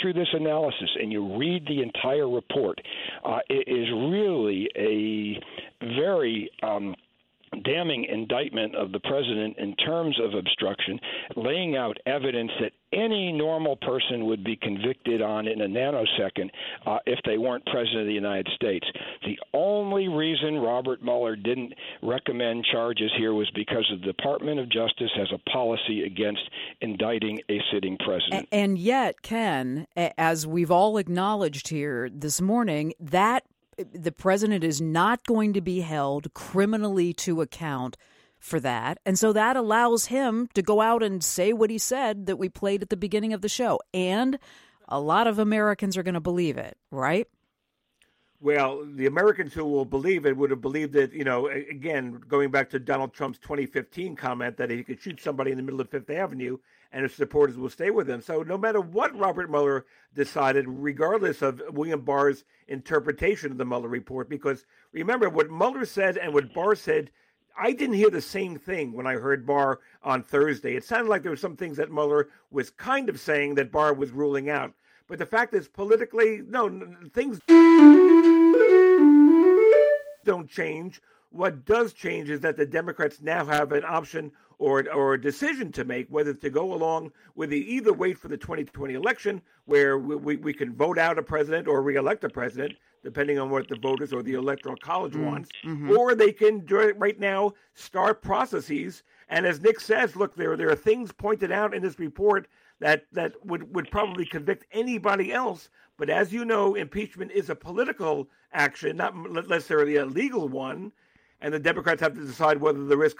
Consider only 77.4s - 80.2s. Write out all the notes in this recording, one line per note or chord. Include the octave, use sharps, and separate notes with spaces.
E4
D4
F#4
E4
E4
B4
A4
F#4
D4
E4
F#4
A4
D5